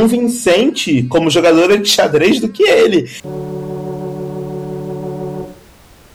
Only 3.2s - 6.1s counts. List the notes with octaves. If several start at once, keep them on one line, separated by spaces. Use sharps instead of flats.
D3 F#3